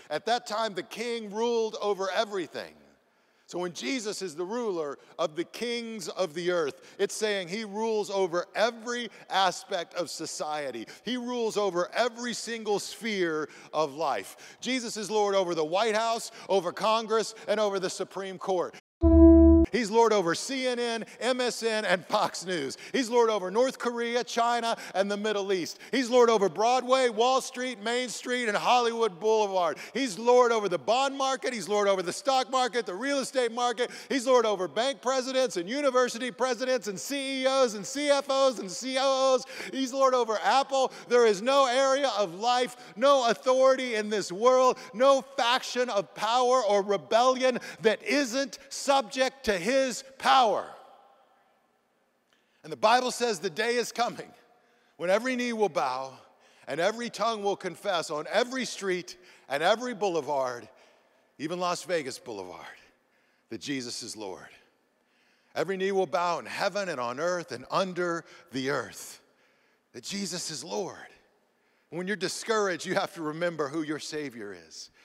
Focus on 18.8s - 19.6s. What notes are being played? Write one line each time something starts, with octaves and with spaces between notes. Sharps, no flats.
D2 E4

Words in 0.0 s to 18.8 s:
At that time, the king ruled over everything. So when Jesus is the ruler of the kings of the earth, it's saying he rules over every aspect of society. He rules over every single sphere of life. Jesus is Lord over the White House, over Congress, and over the Supreme Court.